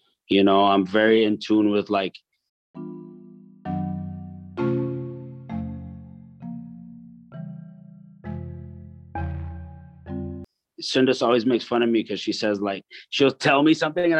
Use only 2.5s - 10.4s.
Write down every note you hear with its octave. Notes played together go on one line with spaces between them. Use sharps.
E3 G3 B3 D4 F4
F#2 D#3 F#3 B3 D4
C3 E3 A3 C#4 F4
E2 C3 F3 A3 C#4
C#3 F3 A#3
C#3 E3 G3
F2 C3 E3 G#3
E2 C#3 F3
F2 D3 G3 C4 F4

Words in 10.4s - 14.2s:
Sundus always makes fun of me because she says like, she'll tell me something and